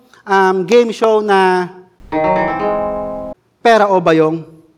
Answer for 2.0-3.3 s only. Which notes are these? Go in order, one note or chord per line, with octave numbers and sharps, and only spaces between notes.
D#3
F#3
E3
C4
G#3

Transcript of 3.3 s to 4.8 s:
Pera o Bayong?